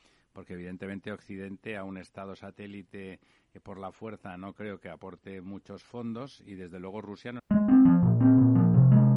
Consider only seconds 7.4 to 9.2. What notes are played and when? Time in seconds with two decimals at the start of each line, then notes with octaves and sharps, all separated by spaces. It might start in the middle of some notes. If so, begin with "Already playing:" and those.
7.51 G#3
7.68 C4
7.85 F3
8.03 A#2
8.21 C4
8.38 A#2
8.55 F3
8.74 C3
8.92 G#3